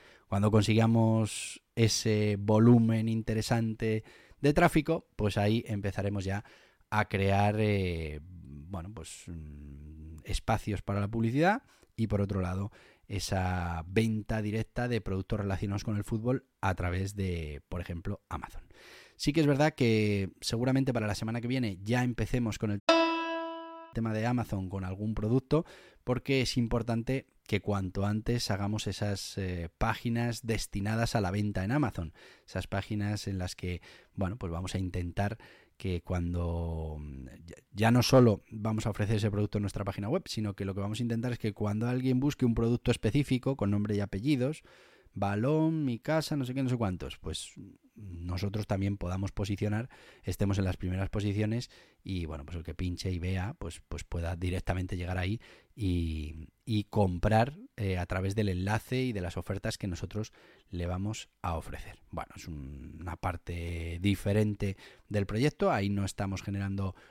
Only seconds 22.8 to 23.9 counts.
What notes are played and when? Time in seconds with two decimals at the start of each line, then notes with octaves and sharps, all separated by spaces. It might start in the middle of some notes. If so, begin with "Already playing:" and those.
22.89 E4